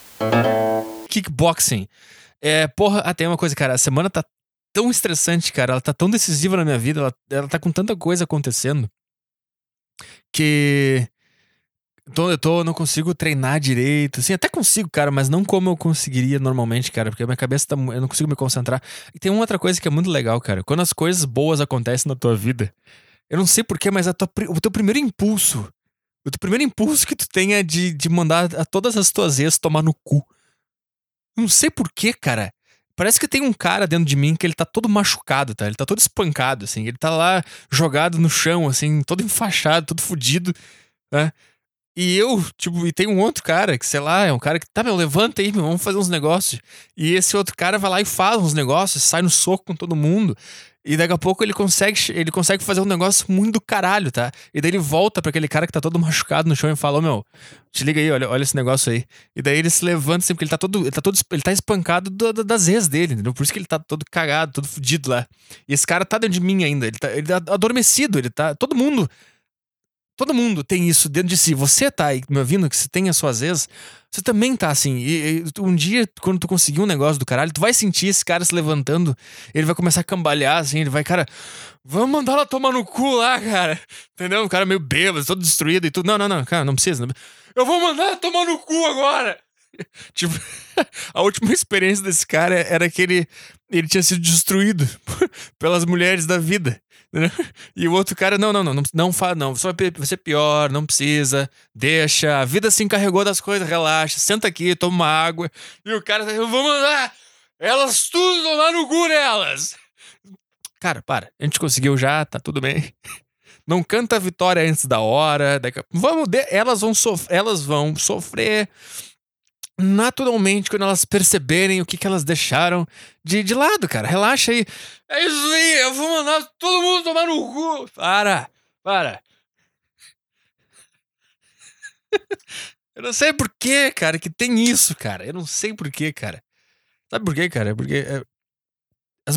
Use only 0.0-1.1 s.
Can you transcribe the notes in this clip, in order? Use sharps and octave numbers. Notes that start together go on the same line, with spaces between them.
A2
A#2
A2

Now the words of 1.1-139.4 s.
kickboxing. É, porra, ah, tem uma coisa, cara. A semana tá tão estressante, cara. Ela tá tão decisiva na minha vida. Ela, ela tá com tanta coisa acontecendo. Que Tô, eu tô, não consigo treinar direito. Assim, até consigo, cara, mas não como eu conseguiria normalmente, cara, porque minha cabeça tá. Eu não consigo me concentrar. E tem uma outra coisa que é muito legal, cara. Quando as coisas boas acontecem na tua vida, eu não sei porquê, mas tua, o teu primeiro impulso, o teu primeiro impulso que tu tem é de, de mandar a todas as tuas ex tomar no cu. Não sei porquê, cara. Parece que tem um cara dentro de mim que ele tá todo machucado, tá? Ele tá todo espancado, assim. Ele tá lá jogado no chão, assim, todo enfaixado, todo fudido, né? E eu, tipo, e tem um outro cara que, sei lá, é um cara que, tá, meu, levanta aí, meu, vamos fazer uns negócios. E esse outro cara vai lá e faz uns negócios, sai no soco com todo mundo. E daqui a pouco ele consegue, ele consegue fazer um negócio muito do caralho, tá? E daí ele volta para aquele cara que tá todo machucado no chão e fala: oh, meu, te liga aí, olha, olha esse negócio aí. E daí ele se levanta assim, porque ele tá todo. Ele tá todo. Ele tá espancado do, do, das ex dele, entendeu? Por isso que ele tá todo cagado, todo fudido lá. E esse cara tá dentro de mim ainda. Ele tá, ele tá adormecido, ele tá. Todo mundo Todo mundo tem isso dentro de si. Você tá aí me ouvindo, que você tem as suas vezes, você também tá assim. E, e, um dia, quando tu conseguir um negócio do caralho, tu vai sentir esse cara se levantando, ele vai começar a cambalhar, assim, ele vai, cara, vamos mandar ela tomar no cu lá, cara. Entendeu? O cara meio bêbado, todo destruído e tudo. Não, não, não, cara, não precisa. Não... Eu vou mandar ela tomar no cu agora. tipo, a última experiência desse cara era que ele, ele tinha sido destruído pelas mulheres da vida. Né? E o outro cara, não, não, não, não, não fala, não, só vai ser pior, não precisa, deixa, a vida se encarregou das coisas, relaxa, senta aqui, toma uma água. E o cara, eu vou mandar elas tudo lá no cu delas. Cara, para, a gente conseguiu já, tá tudo bem. Não canta a vitória antes da hora. Daqui a... Vamos, elas vão, sof... elas vão sofrer naturalmente quando elas perceberem o que, que elas deixaram de, de lado, cara. Relaxa aí. É isso aí, eu vou mandar todo mundo tomar no cu. Para, para. eu não sei por que, cara, que tem isso, cara. Eu não sei por que, cara. Sabe por quê, cara? Porque é... as